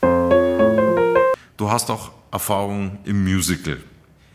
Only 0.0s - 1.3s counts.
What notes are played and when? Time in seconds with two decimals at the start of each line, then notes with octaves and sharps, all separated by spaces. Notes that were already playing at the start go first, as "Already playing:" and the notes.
0.03 F2 C5
0.31 F3 C#5
0.59 A2 C#5
0.78 C5
0.87 F3
0.97 A#4
1.15 C5